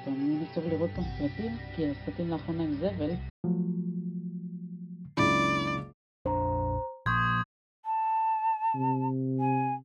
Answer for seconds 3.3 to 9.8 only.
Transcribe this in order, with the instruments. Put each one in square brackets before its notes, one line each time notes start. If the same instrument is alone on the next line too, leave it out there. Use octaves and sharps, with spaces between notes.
[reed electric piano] F3 F#3 A3
[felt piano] F#1 C#2 C#3 [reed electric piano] D4 E4 B5 [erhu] D5
[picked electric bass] A#1 F2 D4 [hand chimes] C5 A#5
[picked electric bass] A#2 F3 A#3 [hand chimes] C6 G6 [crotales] C#6 D#6 G#6
[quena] A5
[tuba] C3
[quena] G#5